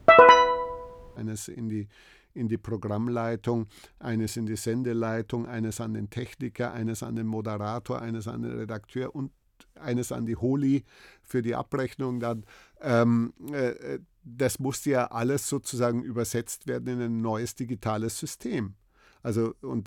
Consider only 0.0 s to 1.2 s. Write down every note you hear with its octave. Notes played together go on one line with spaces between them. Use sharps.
E5
B4
B5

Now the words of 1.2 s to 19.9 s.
eines in die, in die Programmleitung, eines in die Sendeleitung, eines an den Techniker, eines an den Moderator, eines an den Redakteur und eines an die Holi für die Abrechnung dann. Ähm, äh, das musste ja alles sozusagen übersetzt werden in ein neues digitales System. Also, und